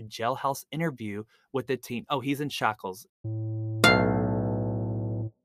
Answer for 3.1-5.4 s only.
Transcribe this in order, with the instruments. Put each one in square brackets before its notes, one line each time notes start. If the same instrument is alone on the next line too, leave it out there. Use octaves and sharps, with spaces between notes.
[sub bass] A2
[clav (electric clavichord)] B1 A3 [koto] F5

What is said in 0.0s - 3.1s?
jailhouse interview with the team. Oh, he's in shackles